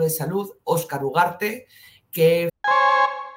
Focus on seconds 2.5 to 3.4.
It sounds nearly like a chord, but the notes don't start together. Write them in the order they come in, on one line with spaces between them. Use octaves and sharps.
G#5 C5 C#5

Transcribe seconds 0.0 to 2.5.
de Salud, Óscar Ugarte, que